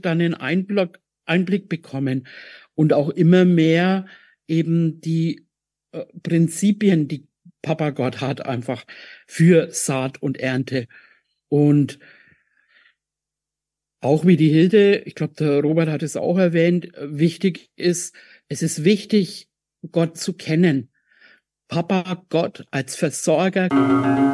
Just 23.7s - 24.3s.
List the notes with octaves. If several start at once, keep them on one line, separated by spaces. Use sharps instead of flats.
C#3
B2
B2
C#3
C#3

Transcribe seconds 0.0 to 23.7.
dann einen Einblick, Einblick bekommen und auch immer mehr eben die äh, Prinzipien, die Papa Gott hat, einfach für Saat und Ernte. Und auch wie die Hilde, ich glaube, der Robert hat es auch erwähnt, wichtig ist, es ist wichtig, Gott zu kennen. Papa Gott als Versorger